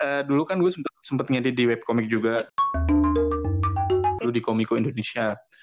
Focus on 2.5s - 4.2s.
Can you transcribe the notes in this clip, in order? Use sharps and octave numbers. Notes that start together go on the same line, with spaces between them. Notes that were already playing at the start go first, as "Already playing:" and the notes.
C#6
D#2
D4
C6
A#4
D6
F#2
D6
G5
F#4
G#5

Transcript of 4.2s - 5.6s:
dulu di Komiko Indonesia.